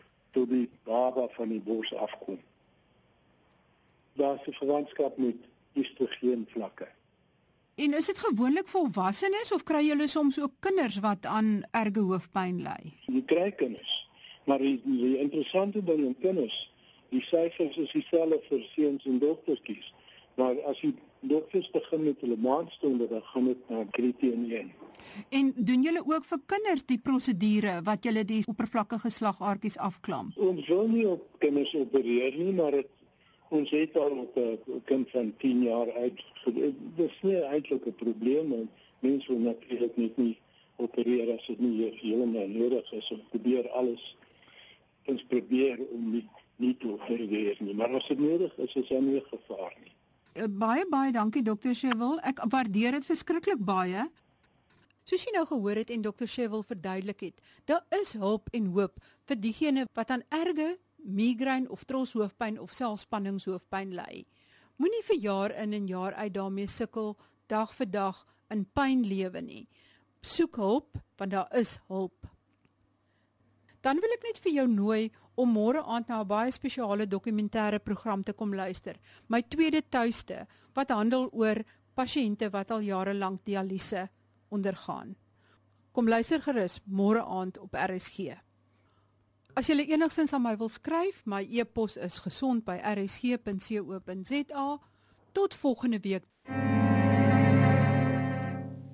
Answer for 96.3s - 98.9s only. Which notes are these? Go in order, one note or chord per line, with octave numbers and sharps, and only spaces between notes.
G#2 C#3 F#3 A3 C4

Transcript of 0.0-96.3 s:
tot die baba van die bors afkom. Daar 'n verwantskap met oestrogeen vlakke. En is dit gewoonlik volwassenes of kry julle soms ook kinders wat aan erge hoofpyn ly? Jy kry kinders. Maar die, die interessante ding in kinders, die syfers is dieselfde vir seuns en dogtertjies. Maar as jy dokters begin met hulle maandstonde, dan gaan dit na kriteen 1. En doen julle ook vir kinders die prosedure wat julle die oppervlakkige slagaartjies afklam? Ons wil nie op kinders opereer nie, maar dit ons het al op 'n kind van 10 jaar uit dis nie eintlik 'n probleem en mense wil natuurlik net nie opereer as dit nie heeltemal nodig is om probeer alles ons probeer om nie nie te opereer nie maar as dit nodig is is daar nie gevaar nie eh, baie baie dankie dokter Shewil ek waardeer dit verskriklik baie Soos jy nou gehoor het en dokter Shewil verduidelik het, daar is hulp en hoop vir diegene wat aan erge migraine of troshoofpyn of selfspanningshoofpyn ly. Moenie vir jaar in en jaar uit daarmee sukkel dag vir dag in pyn lewe nie. Soek hulp want daar is hulp. Dan wil ek net vir jou nooi om môre aand na 'n baie spesiale dokumentêre program te kom luister. My tweede tuiste wat handel oor pasiënte wat al jare lank dialyse ondergaan. Kom luister gerus môre aand op RSG. As jy enigstens aan my wil skryf, my e-pos is gesond by rsg.co.za. Tot volgende week